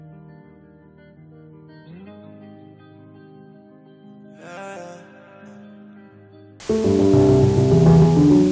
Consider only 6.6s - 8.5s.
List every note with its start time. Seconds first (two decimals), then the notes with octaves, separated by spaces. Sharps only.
6.69 A3
6.84 G2
6.98 G2
7.13 C2
7.28 C2
7.42 C2
7.57 C2
7.71 E2
7.86 E2
8.01 E2
8.17 D3
8.30 F#3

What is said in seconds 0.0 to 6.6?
Ja.